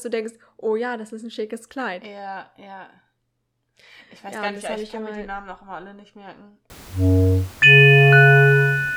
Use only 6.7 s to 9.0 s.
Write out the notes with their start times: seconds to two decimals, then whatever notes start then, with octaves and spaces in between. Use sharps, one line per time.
6.91 F#2
7.62 C#3 A6 D#7 F#7
8.13 F#6